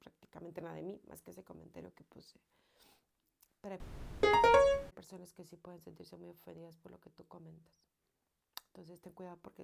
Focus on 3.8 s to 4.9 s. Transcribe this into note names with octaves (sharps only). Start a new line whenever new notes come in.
G#4
A#5
A#4
C#5